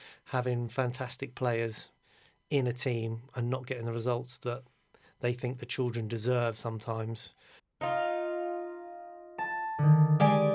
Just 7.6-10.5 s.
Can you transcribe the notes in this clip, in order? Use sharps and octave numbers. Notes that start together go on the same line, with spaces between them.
D#4 F4
A5
D3 D#3
G#3 G4 D5 G#5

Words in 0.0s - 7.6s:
having fantastic players in a team and not getting the results that they think the children deserve sometimes